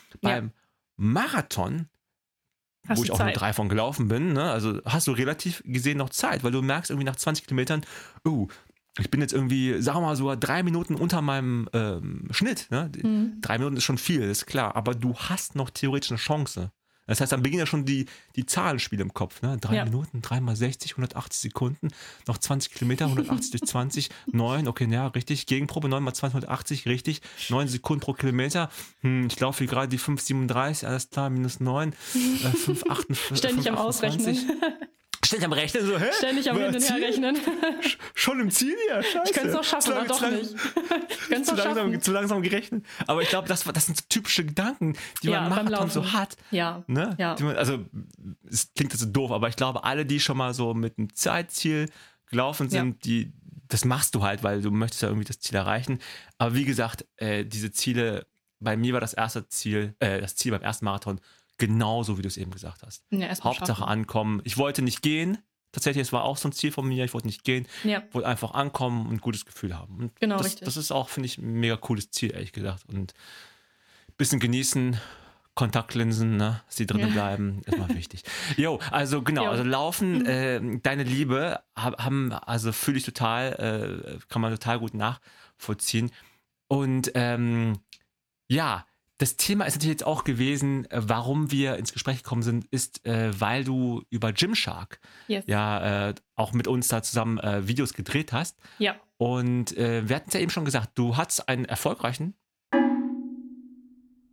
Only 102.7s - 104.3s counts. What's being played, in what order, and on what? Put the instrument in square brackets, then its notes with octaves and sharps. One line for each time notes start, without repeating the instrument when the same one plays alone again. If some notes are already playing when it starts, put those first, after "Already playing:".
[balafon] B3 C4 D4 E4 C#5 G#5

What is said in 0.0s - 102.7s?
Ja. Beim Marathon Hast wo ich auch nur Zeit. drei von gelaufen bin, ne? also hast du relativ gesehen noch Zeit, weil du merkst irgendwie nach 20 Kilometern, oh, ich bin jetzt irgendwie, sagen wir mal, sogar drei Minuten unter meinem ähm, Schnitt. Ne? Mhm. Drei Minuten ist schon viel, ist klar, aber du hast noch theoretisch eine Chance. Das heißt, dann beginnen ja schon die, die Zahlenspiele im Kopf. Ne? Drei Ja. Minuten, dreimal 60, 180 Sekunden, noch 20 Kilometer, 180 durch 20, 9, okay, ja, richtig. Gegenprobe, 9 mal 20, 180, richtig. 9 Sekunden pro Kilometer. Hm, ich laufe hier gerade die 5,37, alles klar, minus 9, äh, 5,48. Ständig am Ausrechnen. Ständig am Rechnen, so, hä? Ständig am Wer Hin und Her rechnen. Schon im Ziel hier, scheiße. Ich könnte es noch schaffen, lang- doch lang- nicht. Ich Zu langsam, schaffen. zu langsam gerechnet. Aber ich glaube, das, das sind so typische Gedanken, die Ja, man Marathon so hat. Ja, Ne? ja. Man, also, es klingt jetzt so doof, aber ich glaube, alle, die schon mal so mit einem Zeitziel gelaufen sind, die, das machst du halt, weil du möchtest ja irgendwie das Ziel erreichen. Aber wie gesagt, äh, diese Ziele, bei mir war das erste Ziel, äh, das Ziel beim ersten Marathon genauso, wie du es eben gesagt hast. Ja, Hauptsache schaffen. ankommen. Ich wollte nicht gehen. Tatsächlich, es war auch so ein Ziel von mir. Ich wollte nicht gehen. Ja. wollte einfach ankommen und ein gutes Gefühl haben. Und Genau, das, richtig. Das ist auch, finde ich, ein mega cooles Ziel, ehrlich gesagt. Und ein bisschen genießen, Kontaktlinsen, ne, dass die drinnen Ja. bleiben, ist mal wichtig. Jo, also genau, Jo. Mhm. also Laufen, äh, deine Liebe hab- haben, also fühle ich total, äh, kann man total gut nachvollziehen. Und ähm, ja, das Thema ist natürlich jetzt auch gewesen, äh, warum wir ins Gespräch gekommen sind, ist, äh, weil du über Gymshark Yes. ja äh, auch mit uns da zusammen äh, Videos gedreht hast. Ja. Und äh, wir hatten es ja eben schon gesagt, du hattest einen erfolgreichen,